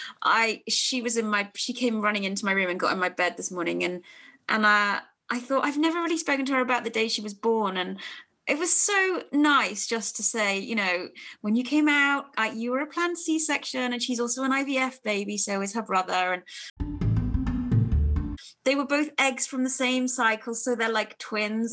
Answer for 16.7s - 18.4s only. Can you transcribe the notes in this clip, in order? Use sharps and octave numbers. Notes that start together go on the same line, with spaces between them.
D4
A1
B3
C4
B3
A2
D2
D4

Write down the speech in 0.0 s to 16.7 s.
I she was in my she came running into my room and got in my bed this morning and and uh, I thought I've never really spoken to her about the day she was born. And it was so nice just to say, you know, when you came out, uh, you were a planned C-section, and she's also an IVF baby, so is her brother, and